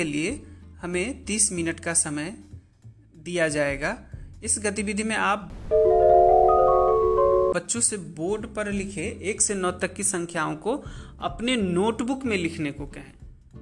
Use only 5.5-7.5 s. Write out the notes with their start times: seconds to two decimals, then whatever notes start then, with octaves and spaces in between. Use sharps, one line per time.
5.71 A4 D#5
5.85 F#4
5.90 F5
6.00 C5 D#5
6.09 F#4 F5
6.29 A4 F#5
6.43 F#4
6.48 D#6
6.58 C5
6.68 F#4 C#6
6.87 A4 C#6
7.02 F#4
7.17 C#5 C6
7.32 F#4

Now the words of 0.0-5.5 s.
लिए हमें 30 मिनट का समय दिया जाएगा। इस गतिविधि में आप